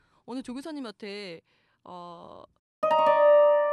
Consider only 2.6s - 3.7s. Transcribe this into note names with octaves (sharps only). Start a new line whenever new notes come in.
D#5
A#5
C#6
D5